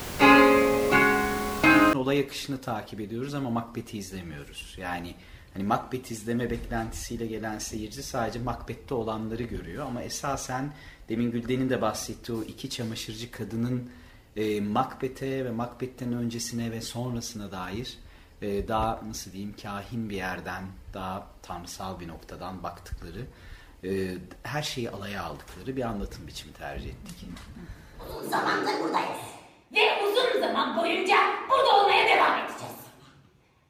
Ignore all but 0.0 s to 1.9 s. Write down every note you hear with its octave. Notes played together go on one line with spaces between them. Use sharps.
A#2 G#3 C#4 G#4 C5
G#3 C#4 F#4
G#3 C4 D#4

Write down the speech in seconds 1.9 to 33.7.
olay akışını takip ediyoruz ama Macbeth'i izlemiyoruz. Yani hani Macbeth izleme beklentisiyle gelen seyirci sadece Macbeth'te olanları görüyor ama esasen demin Gülden'in de bahsettiği o iki çamaşırcı kadının e, Macbeth'e ve Macbeth'ten öncesine ve sonrasına dair e, daha nasıl diyeyim kahin bir yerden daha tanrısal bir noktadan baktıkları e, her şeyi alaya aldıkları bir anlatım biçimi tercih ettik. Uzun zamandır buradayız. Ve uzun zaman boyunca burada olmaya devam edeceğiz.